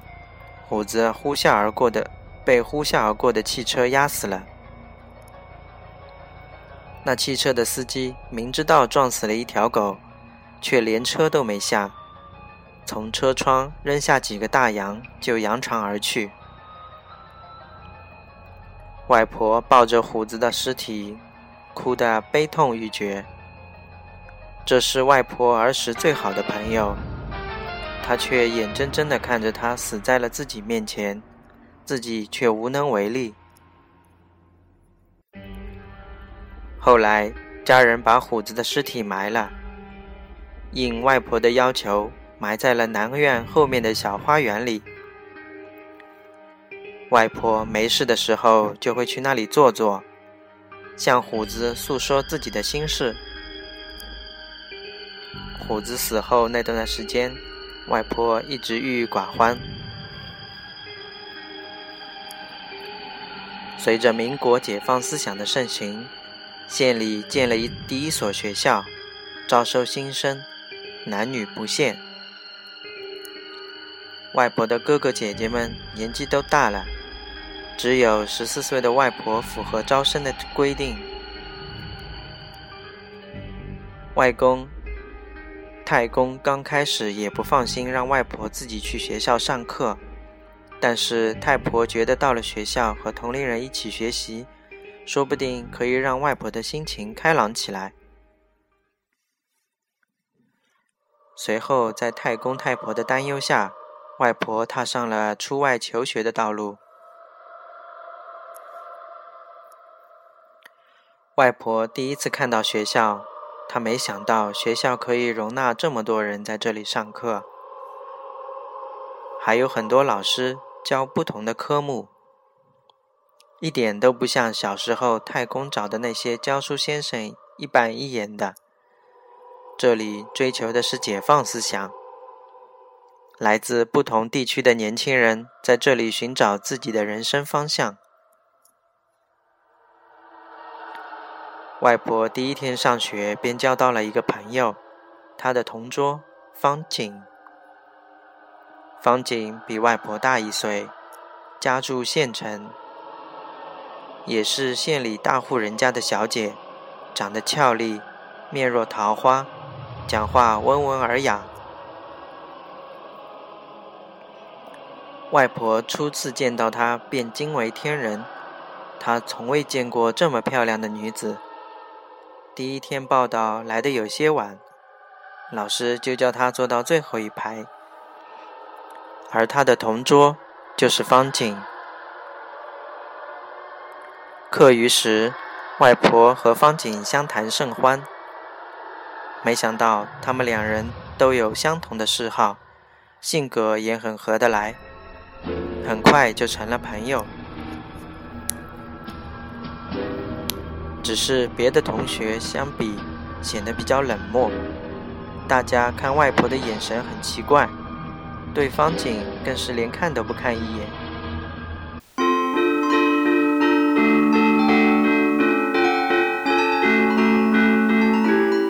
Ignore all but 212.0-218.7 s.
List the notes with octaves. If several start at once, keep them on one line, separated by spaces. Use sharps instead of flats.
C4 F4 A4 C6
D4 F4 A4
C6
D4 F4 A4 B5
D4 F4 A4
D4 F4 A4 A#5
A3 D4 F#4 A4
A3 D4 F#4 A4 A5
G5
A3 D4 F#4 A4 F#5
A3 D4 F#4 A4
C#4 F4 A4
C#4 F4 A4 G5
F#5
G5
C#4 F4 A4
C#4 F4 A4 G#5
A5
G#5
A3 C#4 F#4 A4
B5
A3 C#4 F#4 A4 A#5
A3 C#4 F#4 A4
A3 C#4 F#4 A4
A5
A#5
C#4 E4 G4 B5
B5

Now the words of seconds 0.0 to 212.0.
虎子呼啸而过的被呼啸而过的汽车压死了。那汽车的司机明知道撞死了一条狗，却连车都没下，从车窗扔下几个大洋就扬长而去。外婆抱着虎子的尸体。哭得悲痛欲绝。这是外婆儿时最好的朋友，她却眼睁睁地看着他死在了自己面前，自己却无能为力。后来，家人把虎子的尸体埋了，应外婆的要求，埋在了南院后面的小花园里。外婆没事的时候，就会去那里坐坐。向虎子诉说自己的心事。虎子死后那段时间，外婆一直郁郁寡欢。随着民国解放思想的盛行，县里建了一第一所学校，招收新生，男女不限。外婆的哥哥姐姐们年纪都大了。只有十四岁的外婆符合招生的规定。外公、太公刚开始也不放心让外婆自己去学校上课，但是太婆觉得到了学校和同龄人一起学习，说不定可以让外婆的心情开朗起来。随后，在太公太婆的担忧下，外婆踏上了出外求学的道路。外婆第一次看到学校，她没想到学校可以容纳这么多人在这里上课，还有很多老师教不同的科目，一点都不像小时候太公找的那些教书先生一板一眼的。这里追求的是解放思想，来自不同地区的年轻人在这里寻找自己的人生方向。外婆第一天上学便交到了一个朋友，她的同桌方景。方景比外婆大一岁，家住县城，也是县里大户人家的小姐，长得俏丽，面若桃花，讲话温文尔雅。外婆初次见到她便惊为天人，她从未见过这么漂亮的女子。第一天报道来的有些晚，老师就叫他坐到最后一排，而他的同桌就是方景。课余时，外婆和方景相谈甚欢。没想到他们两人都有相同的嗜好，性格也很合得来，很快就成了朋友。只是别的同学相比显得比较冷漠，大家看外婆的眼神很奇怪，对方景更是连看都不看一眼。